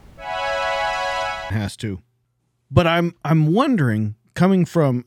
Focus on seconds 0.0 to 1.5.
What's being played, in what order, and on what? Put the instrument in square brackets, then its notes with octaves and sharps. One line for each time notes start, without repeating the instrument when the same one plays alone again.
[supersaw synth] C#5 E5 F#5 G#5 B5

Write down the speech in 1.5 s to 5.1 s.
has to But I'm I'm wondering, coming from